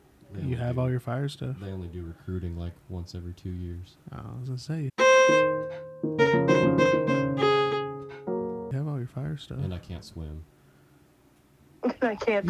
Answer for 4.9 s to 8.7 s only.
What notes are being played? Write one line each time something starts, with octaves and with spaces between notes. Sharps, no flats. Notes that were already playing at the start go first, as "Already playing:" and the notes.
C5
D#3
D#3
C#3 A#4
C#3 F3
D#3 F#3 C5
C#3 F3
D#3 C5
D#3
C#3 C5
G#4
F#3 A#3